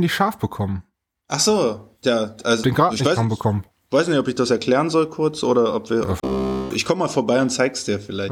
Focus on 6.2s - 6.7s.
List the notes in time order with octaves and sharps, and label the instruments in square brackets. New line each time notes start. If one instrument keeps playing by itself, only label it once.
[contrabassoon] C2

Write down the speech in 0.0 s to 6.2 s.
nicht scharf bekommen. Ach so, ja, also Den Garten ich nicht weiß, bekommen. weiß nicht, ob ich das erklären soll kurz oder ob wir.